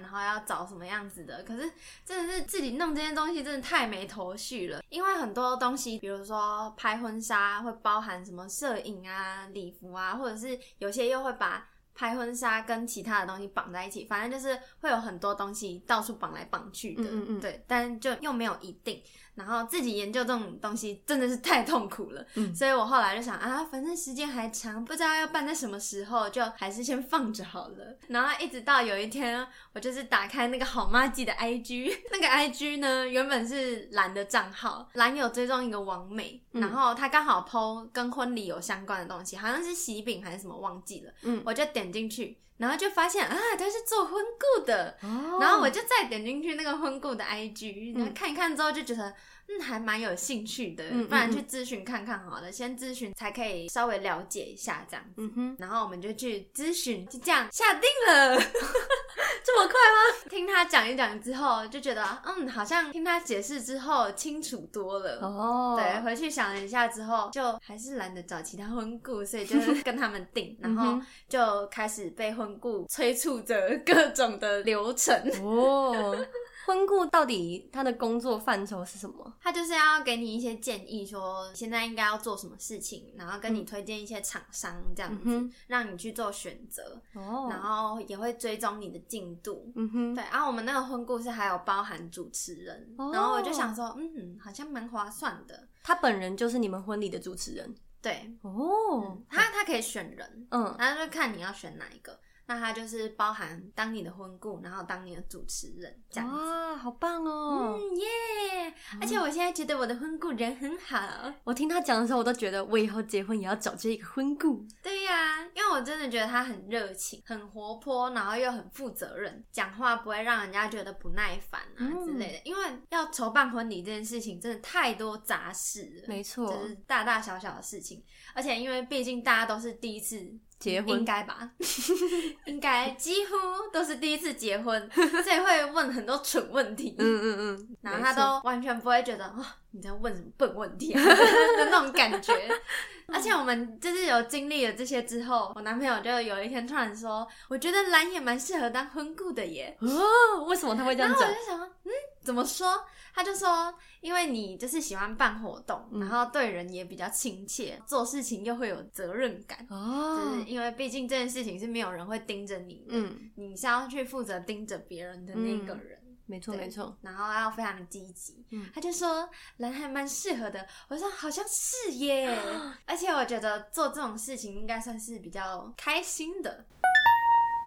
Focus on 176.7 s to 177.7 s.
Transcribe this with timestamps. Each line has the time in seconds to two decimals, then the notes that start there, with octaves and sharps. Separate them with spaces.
176.84 F#5
176.95 A6
177.06 A#5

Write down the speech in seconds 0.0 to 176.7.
然后要找什么样子的？可是真的是自己弄这些东西，真的太没头绪了。因为很多东西，比如说拍婚纱会包含什么摄影啊、礼服啊，或者是有些又会把拍婚纱跟其他的东西绑在一起，反正就是会有很多东西到处绑来绑去的。嗯嗯嗯，对，但就又没有一定。然后自己研究这种东西真的是太痛苦了，嗯所以我后来就想啊，反正时间还长，不知道要办在什么时候，就还是先放着好了。然后一直到有一天，我就是打开那个好妈记的 IG， 那个 IG 呢原本是蓝的账号，蓝有追踪一个王美，然后他刚好 PO 跟婚礼有相关的东西，好像是喜饼还是什么忘记了，嗯，我就点进去。然后就发现啊，他是做婚顾的，然后我就再点进去那个婚顾的 IG，然后看一看之后就觉得。嗯，还蛮有兴趣的，不然去咨询看看好了，先咨询才可以稍微了解一下这样子。然后我们就去咨询，就这样下定了，这么快吗？听他讲一讲之后，就觉得嗯，好像听他解释之后清楚多了。哦，对，回去想了一下之后，就还是懒得找其他婚顾，所以就是 跟他们定，然后就开始被婚顾催促着各种的流程。哦。婚顾到底他的工作范畴是什么？他就是要给你一些建议，说现在应该要做什么事情，然后跟你推荐一些厂商这样子，让你去做选择。哦，然后也会追踪你的进度。嗯哼，对。然后我们那个婚顾是还有包含主持人，然后我就想说，嗯，好像蛮划算的。他本人就是你们婚礼的主持人。对。哦，他他可以选人，嗯，然后就看你要选哪一个。那他就是包含当你的婚顾，然后当你的主持人，这样子。哇，好棒哦！嗯耶！哎，而且我现在觉得我的婚顾人很好。我听他讲的时候，我都觉得我以后结婚也要找这个婚顾。对呀，因为我真的觉得他很热情、很活泼，然后又很负责任，讲话不会让人家觉得不耐烦啊之类的。因为要筹办婚礼这件事情，真的太多杂事了。没错，就是大大小小的事情。而且因为毕竟大家都是第一次结婚，应该吧？应该几乎都是第一次结婚，所以会问很多蠢问题。嗯嗯嗯，然后他都完全不会觉得哇，你在问什么笨问题啊 的那种感觉。而且我们就是有经历了这些之后，我男朋友就有一天突然说：“我觉得蓝也蛮适合当婚顾的耶。”哦，为什么他会这样讲？我就想，嗯，怎么说？他就说，因为你就是喜欢办活动，然后对人也比较亲切，做事情又会有责任感。哦，就是因为毕竟这件事情是没有人会盯着你，嗯，你是要去负责盯着别人的那个人。没错没错，然后要非常的积极，嗯他就说人还蛮适合的。我说好像是耶，而且我觉得做这种事情应该算是比较开心的。